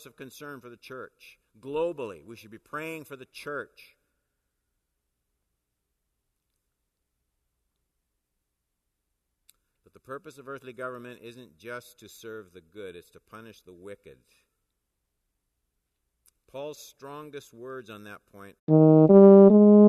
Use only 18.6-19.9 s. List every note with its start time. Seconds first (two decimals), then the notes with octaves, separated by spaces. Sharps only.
18.69 D#3
19.09 G3
19.50 G#3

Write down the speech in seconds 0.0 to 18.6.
of concern for the church. Globally, we should be praying for the church. But the purpose of earthly government isn't just to serve the good, it's to punish the wicked. Paul's strongest words on that point